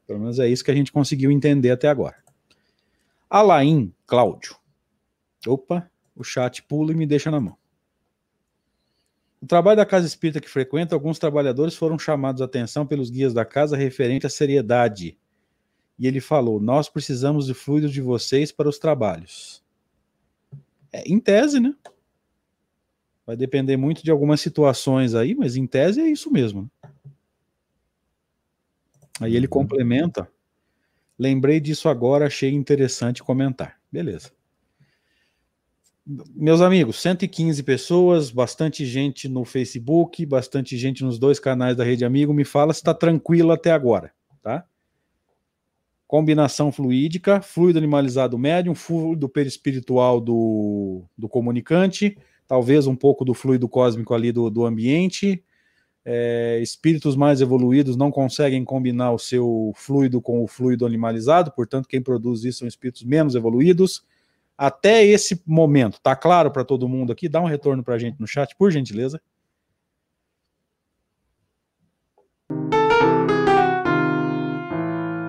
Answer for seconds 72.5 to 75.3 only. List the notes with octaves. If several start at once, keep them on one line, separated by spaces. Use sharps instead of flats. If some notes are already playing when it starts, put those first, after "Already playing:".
Already playing: C3 D#3
A4
A#4
C3 E3 A4
G#4
G4
F#4
C3 D#3 F4
A2 E3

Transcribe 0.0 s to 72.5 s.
Pelo menos é isso que a gente conseguiu entender até agora. Alain Cláudio. Opa, o chat pula e me deixa na mão. No trabalho da casa espírita que frequenta, alguns trabalhadores foram chamados a atenção pelos guias da casa referente à seriedade. E ele falou: Nós precisamos de fluido de vocês para os trabalhos. É, em tese, né? Vai depender muito de algumas situações aí, mas em tese é isso mesmo. Né? Aí ele uhum. complementa. Lembrei disso agora, achei interessante comentar. Beleza. Meus amigos, 115 pessoas, bastante gente no Facebook, bastante gente nos dois canais da Rede Amigo. Me fala se está tranquilo até agora, tá? Combinação fluídica, fluido animalizado médium, fluido perispiritual do, do comunicante, talvez um pouco do fluido cósmico ali do, do ambiente. É, espíritos mais evoluídos não conseguem combinar o seu fluido com o fluido animalizado, portanto, quem produz isso são espíritos menos evoluídos até esse momento, tá claro para todo mundo aqui? Dá um retorno para a gente no chat, por gentileza.